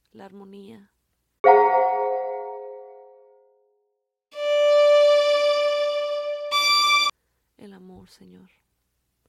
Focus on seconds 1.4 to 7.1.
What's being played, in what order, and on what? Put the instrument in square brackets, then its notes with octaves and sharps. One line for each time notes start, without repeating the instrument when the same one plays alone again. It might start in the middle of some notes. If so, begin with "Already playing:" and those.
[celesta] G#4 C5 F5 F#5 A#5
[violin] D5
D6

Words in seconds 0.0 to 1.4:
la armonía,